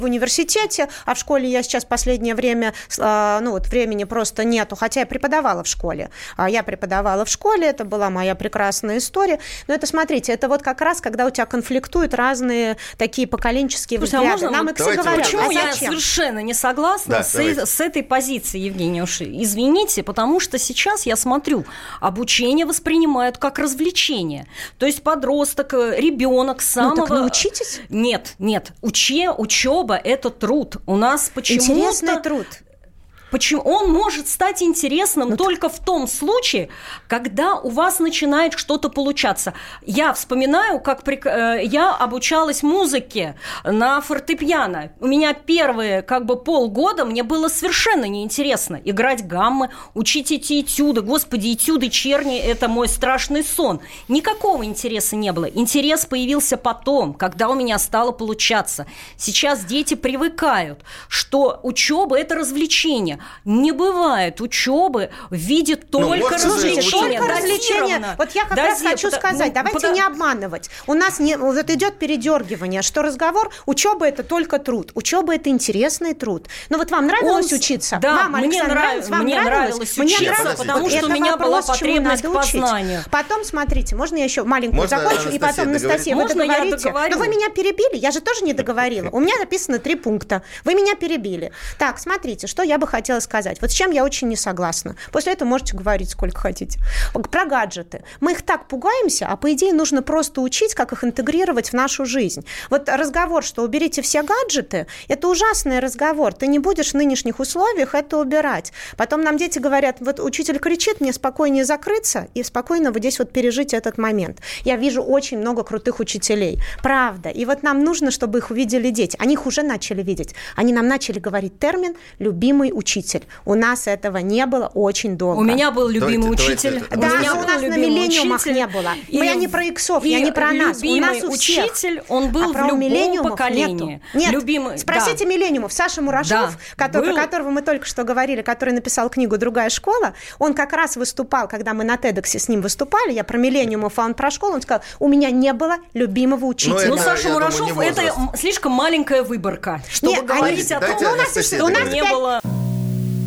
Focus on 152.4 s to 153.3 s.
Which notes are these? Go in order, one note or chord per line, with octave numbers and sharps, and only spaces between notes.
B1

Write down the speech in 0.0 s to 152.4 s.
в университете, а в школе я сейчас последнее время, а, ну вот времени просто нету, хотя я преподавала в школе. А я преподавала в школе, это была моя прекрасная история. Но это, смотрите, это вот как раз, когда у тебя конфликтуют разные такие поколенческие Слушай, а взгляды. Нам Иксы говорят, Почему а я совершенно не согласна да, с, с этой позиции, Евгения Уши? Извините, потому что сейчас я смотрю, обучение воспринимают как развлечение. То есть подросток, э, ребенок самого... Ну, так научитесь? Нет, нет. Уче, учеба– это труд. У нас почему-то... Интересный труд. Почему? Он может стать интересным ну, только в том случае, когда у вас начинает что-то получаться. Я вспоминаю, как при... Э, я обучалась музыке на фортепиано. У меня первые как бы полгода мне было совершенно неинтересно играть гаммы, учить эти этюды. Господи, этюды черни– это мой страшный сон. Никакого интереса не было. Интерес появился потом, когда у меня стало получаться. Сейчас дети привыкают, что учеба– это развлечение. Не бывает учебы в виде ну, только ну, развлечения. Только развлечения. Вот я как Дози... раз хочу сказать, давайте потому... не обманывать. У нас не, вот идет передергивание, что разговор, учеба это только труд. Учеба это интересный труд. Но вот вам нравилось Он... учиться? Да, вам, мне, нрав... Вам мне нравилось, мне учиться, нравилось, потому что у меня вопрос, была потребность к познанию. Потом, смотрите, можно я еще маленькую можно, закончу, и потом, Анастасия, вы договорите? Но вы меня перебили, я же тоже не договорила. У меня написано три пункта. Вы меня перебили. Так, смотрите, что я бы хотела хотела сказать. Вот с чем я очень не согласна. После этого можете говорить сколько хотите. Про гаджеты. Мы их так пугаемся, а по идее нужно просто учить, как их интегрировать в нашу жизнь. Вот разговор, что уберите все гаджеты, это ужасный разговор. Ты не будешь в нынешних условиях это убирать. Потом нам дети говорят, вот учитель кричит, мне спокойнее закрыться и спокойно вот здесь вот пережить этот момент. Я вижу очень много крутых учителей. Правда. И вот нам нужно, чтобы их увидели дети. Они их уже начали видеть. Они нам начали говорить термин «любимый учитель» учитель. У нас этого не было очень долго. У меня был любимый давайте, учитель. Давайте, давайте. Да, у у нас на миллениумах не было. И, я не про иксов, я не про нас. У нас у всех. учитель, он был а в любом поколении. Нету. Нет, любимый, спросите да. миллениумов. Саша Мурашов, да, который, про которого мы только что говорили, который написал книгу «Другая школа», он как раз выступал, когда мы на TEDx с ним выступали, я про миллениумов, а он про школу, он сказал, у меня не было любимого учителя. Ну, Саша Мурашов, думаю, это слишком маленькая выборка, чтобы Нет, говорить они, о том, что у нас, у нас не было...